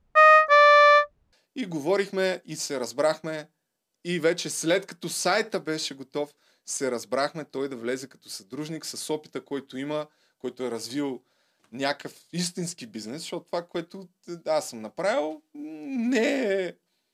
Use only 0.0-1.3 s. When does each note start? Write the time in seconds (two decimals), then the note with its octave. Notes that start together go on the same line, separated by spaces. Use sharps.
0.16 D#5
0.50 D5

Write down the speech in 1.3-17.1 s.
И говорихме и се разбрахме. И вече след като сайта беше готов, се разбрахме той да влезе като съдружник с опита, който има, който е развил някакъв истински бизнес, защото това, което аз съм направил, не е,